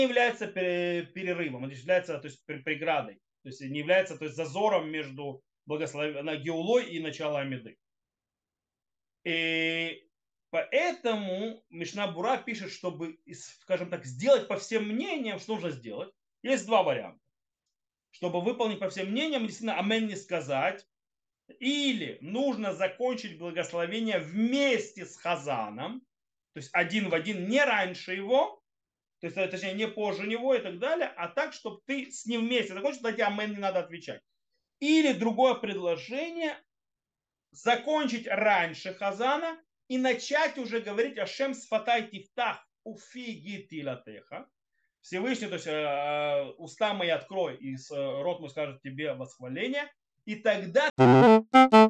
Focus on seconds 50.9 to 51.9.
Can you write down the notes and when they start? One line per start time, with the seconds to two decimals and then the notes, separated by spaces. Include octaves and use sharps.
50.99 C3
51.06 B2
51.14 C3
51.22 B3
51.27 A3
51.54 C4
51.73 A3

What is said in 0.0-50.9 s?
является перерывом, это является то есть, преградой. То есть не является то есть, зазором между благословением Геулой и началом Амиды. И поэтому Мишна Бура пишет, чтобы, скажем так, сделать по всем мнениям, что нужно сделать. Есть два варианта. Чтобы выполнить по всем мнениям, действительно, амен не сказать. Или нужно закончить благословение вместе с Хазаном, то есть один в один, не раньше его, то есть, точнее, не позже него и так далее, а так, чтобы ты с ним вместе закончил, тогда амен не надо отвечать. Или другое предложение, закончить раньше Хазана и начать уже говорить Ашем сфатай тифтах уфиги тилатеха. Всевышний, то есть э, уста мои открой, и с, э, рот мой скажет тебе восхваление, и тогда